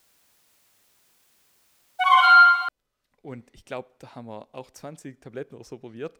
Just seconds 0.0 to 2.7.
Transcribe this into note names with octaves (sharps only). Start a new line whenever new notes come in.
F#5
C#6
C6
F#5
F6